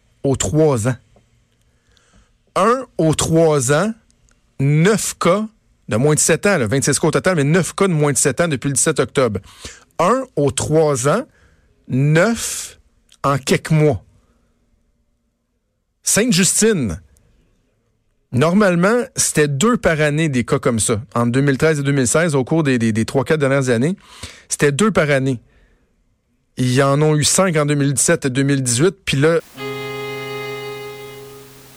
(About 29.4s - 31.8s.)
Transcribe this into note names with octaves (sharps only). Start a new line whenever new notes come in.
C3 G#4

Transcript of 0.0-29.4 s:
aux 3 ans. Un aux 3 ans, 9 cas de moins de 7 ans, là, 26 cas au total, mais 9 cas de moins de 7 ans depuis le 17 octobre. Un aux 3 ans, 9 en quelques mois. Sainte-Justine, normalement, c'était deux par année des cas comme ça. En 2013 et 2016, au cours des, des, des 3-4 dernières années, c'était deux par année. Il y en ont eu 5 en 2017 et 2018, puis là,